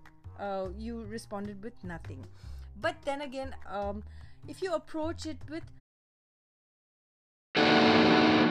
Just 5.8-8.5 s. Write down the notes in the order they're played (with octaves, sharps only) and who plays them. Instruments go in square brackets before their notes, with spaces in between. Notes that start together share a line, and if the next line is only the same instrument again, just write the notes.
[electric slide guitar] A#3 D4 D#4 F#4 G4 A4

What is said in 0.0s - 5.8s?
Uh, you responded with nothing. But then again, um, if you approach it with,